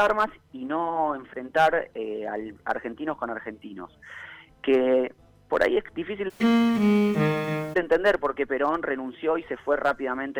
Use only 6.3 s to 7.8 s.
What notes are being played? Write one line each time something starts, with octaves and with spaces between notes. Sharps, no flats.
A#3
G#3
D#3